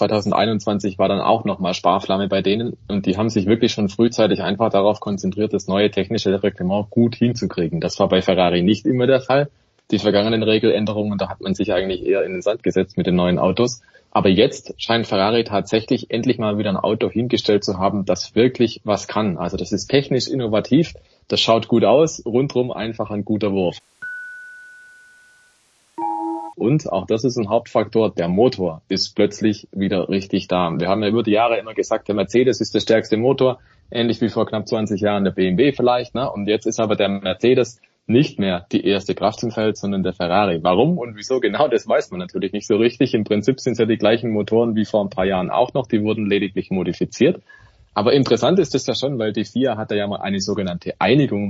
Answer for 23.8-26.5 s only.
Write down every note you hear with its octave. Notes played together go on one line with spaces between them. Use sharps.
F#6
E4 G#5 A#5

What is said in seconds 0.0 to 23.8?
2021 war dann auch nochmal Sparflamme bei denen und die haben sich wirklich schon frühzeitig einfach darauf konzentriert, das neue technische Reglement gut hinzukriegen. Das war bei Ferrari nicht immer der Fall die vergangenen Regeländerungen, da hat man sich eigentlich eher in den Sand gesetzt mit den neuen Autos. Aber jetzt scheint Ferrari tatsächlich endlich mal wieder ein Auto hingestellt zu haben, das wirklich was kann. Also das ist technisch innovativ, das schaut gut aus, rundrum einfach ein guter Wurf.